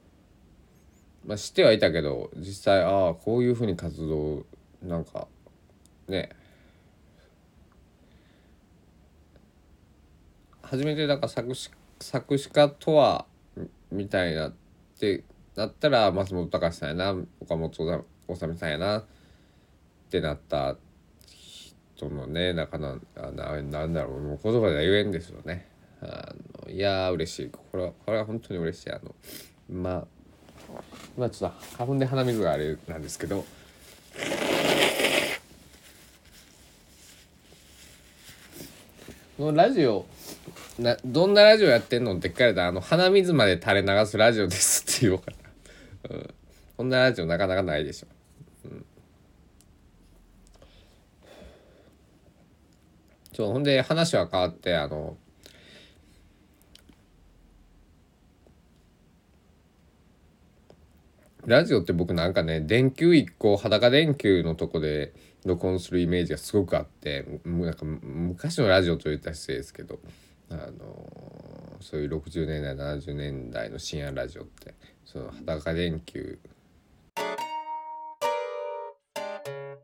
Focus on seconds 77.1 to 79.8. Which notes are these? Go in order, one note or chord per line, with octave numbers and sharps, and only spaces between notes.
F#3 A3 D4 G#4
D#4 A#5
G#4 A#4 B4 D5
G#3 D4 G4
C#3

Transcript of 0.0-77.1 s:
まあ知ってはいたけど実際ああこういうふうに活動なんかね。初めてだから作詞作詞家とはみたいなってなったら松本隆さんやな岡本治さんやなってなった人のねなかなあななんだろうもう言葉では言えんですよね。あのいやー嬉しい。これはこれは本当に嬉しい。あのまあ今ちょっと花粉で鼻水があれなんですけど。このラジオなどんなラジオやってんの？って聞かれたらあの鼻水まで垂れ流すラジオですって言おうかな、うん、こんなラジオなかなかないでしょ。うそうほんで話は変わってあのラジオって僕なんかね電球一個裸電球のとこで録音するイメージがすごくあってなんか昔のラジオと言ったら失礼ですけど。あのそういう60年代70年代の深夜ラジオってその裸電球